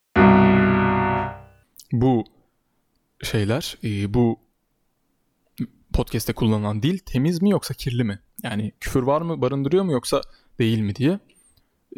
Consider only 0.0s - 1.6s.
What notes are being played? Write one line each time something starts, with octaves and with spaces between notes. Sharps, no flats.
C2 G2 B2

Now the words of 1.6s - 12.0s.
bu şeyler, e, bu podcast'te kullanılan dil temiz mi yoksa kirli mi? Yani küfür var mı, barındırıyor mu yoksa değil mi diye.